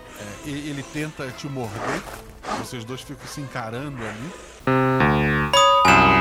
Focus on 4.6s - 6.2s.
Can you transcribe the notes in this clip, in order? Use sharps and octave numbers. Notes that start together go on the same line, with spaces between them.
C3
D2
C#5 B5 D#6
C2 F#2 G#5 E7